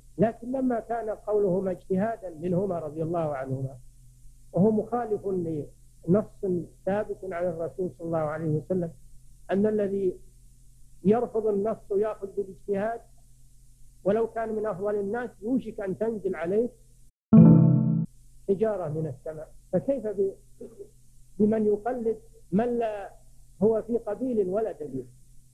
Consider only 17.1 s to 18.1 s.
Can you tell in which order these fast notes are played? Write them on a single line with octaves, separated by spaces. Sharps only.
A3 E3 C3 D4